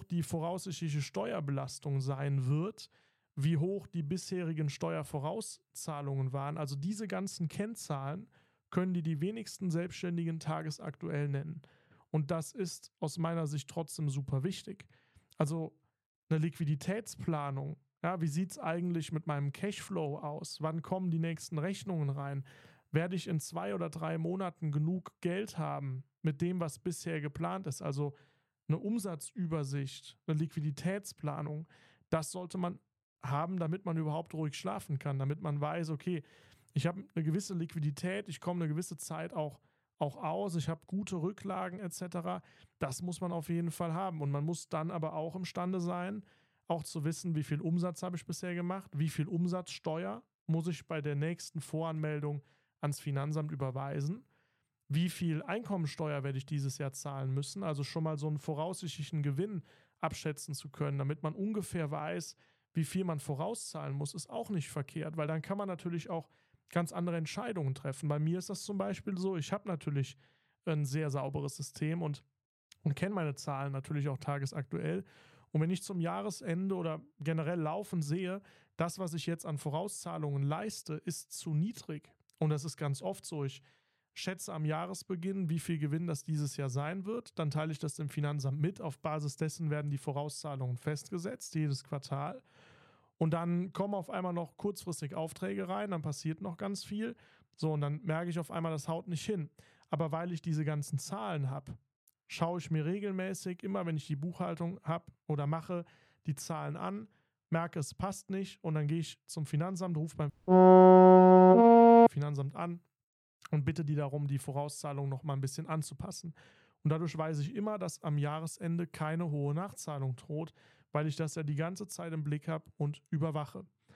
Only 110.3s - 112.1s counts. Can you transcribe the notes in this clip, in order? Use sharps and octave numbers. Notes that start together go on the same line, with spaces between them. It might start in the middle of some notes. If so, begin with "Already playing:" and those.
F#3
A#3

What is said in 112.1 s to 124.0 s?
Finanzamt an und bitte die darum, die Vorauszahlung noch mal ein bisschen anzupassen. Und dadurch weiß ich immer, dass am Jahresende keine hohe Nachzahlung droht, weil ich das ja die ganze Zeit im Blick habe und überwache.